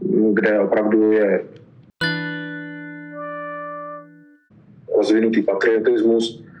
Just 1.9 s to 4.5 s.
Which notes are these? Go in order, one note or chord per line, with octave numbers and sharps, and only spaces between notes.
E3 D4 B4 F#6 A6
D5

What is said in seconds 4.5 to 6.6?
rozvinutý patriotismus